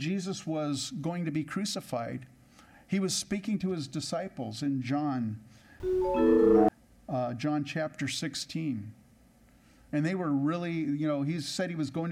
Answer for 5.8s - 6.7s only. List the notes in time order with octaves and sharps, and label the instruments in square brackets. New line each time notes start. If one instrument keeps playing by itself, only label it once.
[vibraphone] F#4
C#5 A5
B3 E4 A4
A#4
G#3 E4 A4 A#4
D#4 E5 F#5